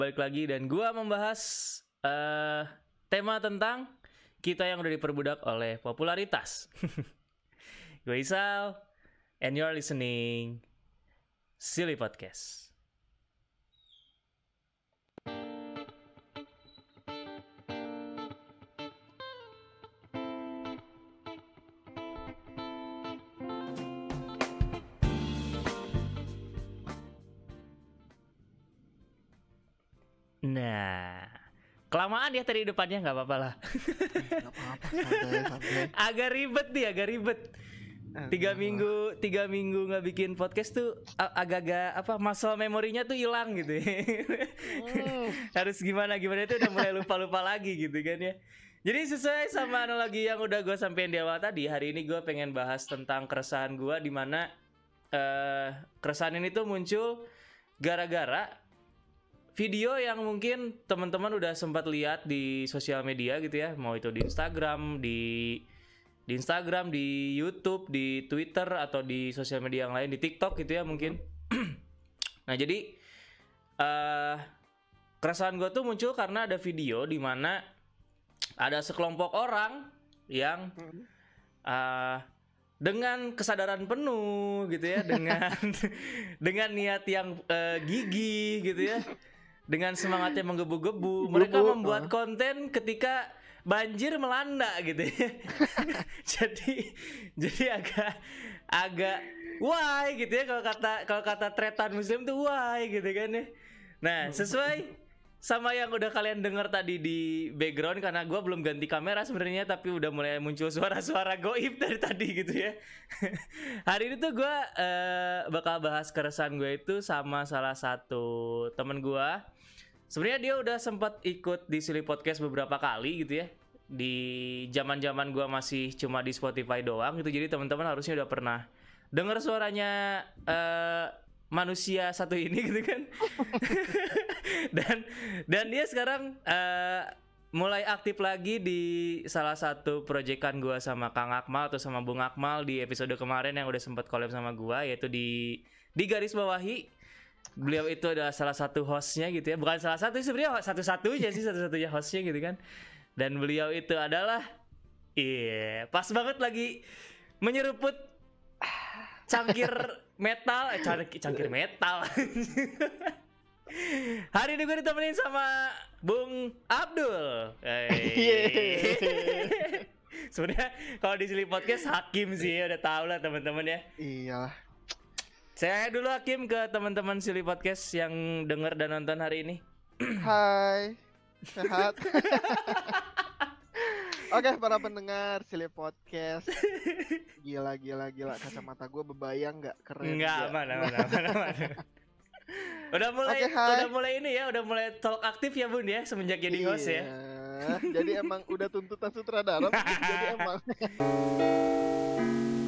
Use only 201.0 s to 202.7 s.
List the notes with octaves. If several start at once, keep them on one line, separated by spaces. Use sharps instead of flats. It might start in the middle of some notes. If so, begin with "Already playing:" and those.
Already playing: C#3 D4 A4 E5 G5
E4 A#4 E5 G5
A#3 C#4 F4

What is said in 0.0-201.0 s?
balik lagi dan gue membahas uh, tema tentang kita yang udah diperbudak oleh popularitas. gue Isal, and you're listening Silly Podcast. Nah, kelamaan ya tadi depannya nggak apa-apa lah. Apa-apa, agak ribet nih, agak ribet. Tiga minggu, tiga minggu nggak bikin podcast tuh agak-agak apa muscle memorinya tuh hilang gitu. ya. Harus gimana gimana itu udah mulai lupa-lupa lagi gitu kan ya. Jadi sesuai sama analogi yang udah gue sampein di awal tadi, hari ini gue pengen bahas tentang keresahan gue di mana eh keresahan ini tuh muncul gara-gara video yang mungkin teman-teman udah sempat lihat di sosial media gitu ya, mau itu di Instagram, di di Instagram, di YouTube, di Twitter atau di sosial media yang lain, di TikTok gitu ya mungkin. nah jadi eh keresahan gue tuh muncul karena ada video di mana ada sekelompok orang yang eh dengan kesadaran penuh gitu ya, dengan dengan niat yang eh, gigih gitu ya, dengan semangatnya menggebu-gebu, mereka Gebu, membuat ah. konten ketika banjir melanda gitu ya. jadi jadi agak agak why gitu ya kalau kata kalau kata tretan muslim tuh why gitu kan ya. Nah, sesuai sama yang udah kalian dengar tadi di background karena gua belum ganti kamera sebenarnya tapi udah mulai muncul suara-suara goib dari tadi gitu ya. Hari ini tuh gua eh, bakal bahas keresahan gue itu sama salah satu temen gua. Sebenarnya dia udah sempat ikut di Silly Podcast beberapa kali gitu ya. Di zaman-zaman gua masih cuma di Spotify doang gitu. Jadi teman-teman harusnya udah pernah dengar suaranya eh manusia satu ini gitu kan. dan dan dia sekarang eh mulai aktif lagi di salah satu proyekan gua sama Kang Akmal atau sama Bung Akmal di episode kemarin yang udah sempat collab sama gua yaitu di di garis bawahi. Beliau itu adalah salah satu hostnya gitu ya. Bukan salah satu sebenarnya satu-satunya sih satu-satunya hostnya gitu kan. Dan beliau itu adalah iya pas banget lagi menyeruput cangkir metal. Eh cangkir metal hari ini gue ditemenin sama Bung Abdul Hey. sebenarnya kalau di sini podcast Hakim sih ya, udah tau lah teman-teman ya Iyalah. saya dulu Hakim ke teman-teman Silly Podcast yang denger dan nonton hari ini. Hai. Sehat. Oke, para pendengar Silly Podcast. Gila, gila, gila. Kacamata gue bebayang nggak keren? Enggak, juga. mana mana mana mana. Udah mulai Oke, hai. udah mulai ini ya, udah mulai talk aktif ya Bun ya semenjak jadi host ya. Iya. Jadi emang udah tuntutan sutradara. jadi emang.